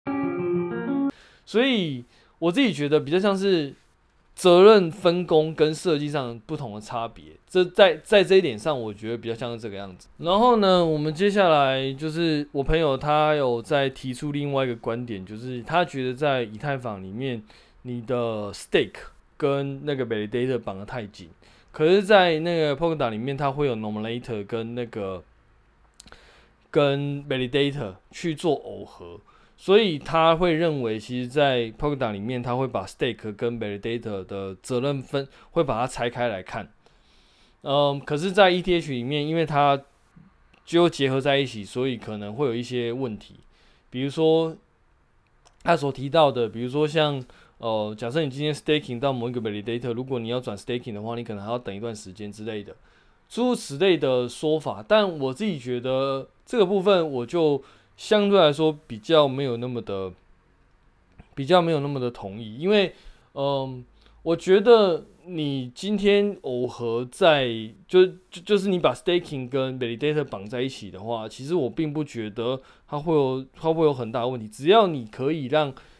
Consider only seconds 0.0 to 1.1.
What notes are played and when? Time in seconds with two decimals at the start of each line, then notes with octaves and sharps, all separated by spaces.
0.07 C#4 G4
0.23 F3
0.39 F3
0.55 F3
0.71 A#3
0.88 C#4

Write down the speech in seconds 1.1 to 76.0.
所以我自己觉得比较像是责任分工跟设计上不同的差别。这在在这一点上，我觉得比较像是这个样子。然后呢，我们接下来就是我朋友他有在提出另外一个观点，就是他觉得在以太坊里面，你的 stake 跟那个 validator 绑得太紧。可是，在那个 p o k a d o 里面，它会有 Nominator 跟那个 跟 Validator 去做耦合，所以他会认为，其实，在 Polkadot 里面，他会把 Stake 跟 Validator 的责任分，会把它拆开来看。嗯，可是，在 ETH 里面，因为它 就结合在一起，所以可能会有一些问题，比如说他所提到的，比如说像。呃，假设你今天 staking 到某一个 validator，如果你要转 staking 的话，你可能还要等一段时间之类的，诸如此类的说法。但我自己觉得这个部分，我就相对来说比较没有那么的，比较没有那么的同意，因为，嗯、我觉得你今天耦合在 就就就是你把 staking 跟 validator 绑在一起的话，其实我并不觉得它会有它会有很大的问题，只要你可以让。